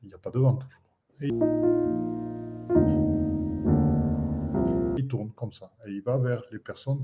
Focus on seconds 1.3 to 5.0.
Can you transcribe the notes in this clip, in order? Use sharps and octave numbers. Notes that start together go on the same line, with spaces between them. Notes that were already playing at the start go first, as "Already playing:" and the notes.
Already playing: A#1 A#2
D#4
F4
A#1 A#2 F3
F4
F1 D#2 D3 D#4
F1 D#2 D3
C2 A#2 F3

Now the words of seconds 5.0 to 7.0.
il tourne comme ça. Et il va vers les personnes